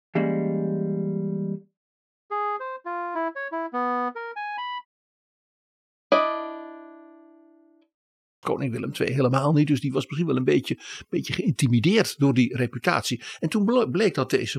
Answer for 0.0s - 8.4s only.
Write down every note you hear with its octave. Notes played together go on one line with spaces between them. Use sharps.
E3 G3 G#3 A#3 C#4
G#4
C5
F4
E4
C#5
E4
B3
A#4
G#5
B5
D4 E4 D5 D#5